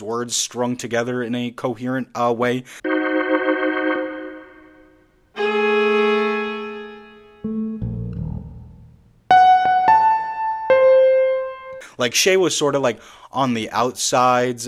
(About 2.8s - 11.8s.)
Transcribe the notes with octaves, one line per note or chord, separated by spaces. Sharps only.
D#4 F#4 C5
A3 G#4
A3
A#1
D#1
F#5
F#5
A5
C5